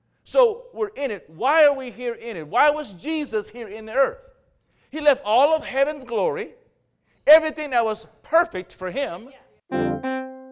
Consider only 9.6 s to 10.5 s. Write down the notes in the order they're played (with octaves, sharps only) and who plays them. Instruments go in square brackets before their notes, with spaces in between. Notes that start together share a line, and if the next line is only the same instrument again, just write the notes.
[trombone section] F2 D3 G3 F4 [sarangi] C4
[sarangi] C4